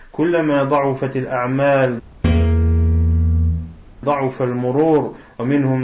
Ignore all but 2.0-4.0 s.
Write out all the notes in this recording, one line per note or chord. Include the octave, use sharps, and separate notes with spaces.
E2 A#3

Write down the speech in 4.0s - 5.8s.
ضعف المرور ومنهم